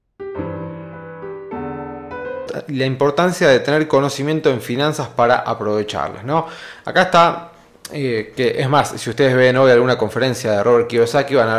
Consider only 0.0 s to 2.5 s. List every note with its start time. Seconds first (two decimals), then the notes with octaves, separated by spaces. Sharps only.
0.20 G4
0.35 G2 E3 C5
0.93 B4
1.22 G4
1.51 E2 D3 A4
2.11 B4
2.25 C5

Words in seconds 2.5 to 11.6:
la, importancia de tener conocimiento en finanzas para aprovecharlas. ¿no? Acá está, eh, que es más, si ustedes ven hoy alguna conferencia de Robert Kiyosaki van a